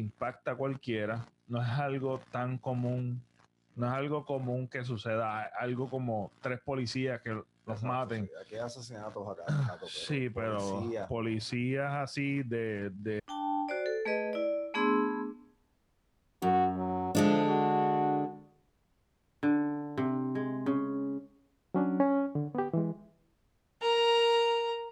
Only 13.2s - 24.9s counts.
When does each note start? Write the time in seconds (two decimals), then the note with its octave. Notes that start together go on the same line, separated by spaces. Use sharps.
13.28 D4 G5 A5
13.69 F#4 C5 D5
13.86 A4
14.05 A3 G#4 B4 D#5
14.33 E4 D5
14.74 A3 B3 D4 G#4 C6 E6
16.42 F#2 F#4
16.77 F#3
17.15 D3 F3 G#3 D4
17.48 F#4
19.43 D3
19.98 C3
20.35 G#3
20.66 C#3
21.74 F#3 C#4 D4
22.00 C#4
22.35 D3
22.55 B3 G4
22.73 E3 G#3
23.82 A#4 A#5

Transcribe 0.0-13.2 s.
impacta a cualquiera. No es algo tan común no es algo común que suceda, algo como tres policías que los maten. aquí hay asesinatos acá. sí, pero policías así, de,